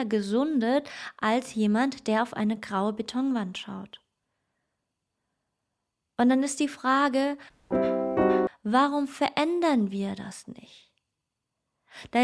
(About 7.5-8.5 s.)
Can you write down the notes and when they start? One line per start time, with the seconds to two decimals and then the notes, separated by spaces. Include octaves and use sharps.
7.71 G3 C4 E4
8.17 G3 C4 D#4 F#4